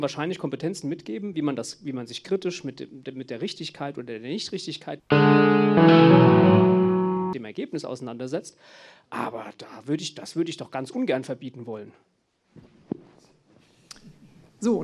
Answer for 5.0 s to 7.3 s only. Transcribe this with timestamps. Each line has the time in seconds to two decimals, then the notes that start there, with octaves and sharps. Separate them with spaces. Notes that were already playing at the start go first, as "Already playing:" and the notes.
5.12 D3 G#3
5.77 E3 F#3
5.88 A3
6.00 C#3
6.10 B2 F#3
6.26 A2
6.43 G#2 F#3